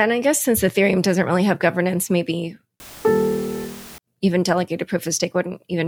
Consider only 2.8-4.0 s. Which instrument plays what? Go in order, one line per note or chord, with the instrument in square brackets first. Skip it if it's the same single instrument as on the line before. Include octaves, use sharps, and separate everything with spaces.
[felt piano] D#1 A4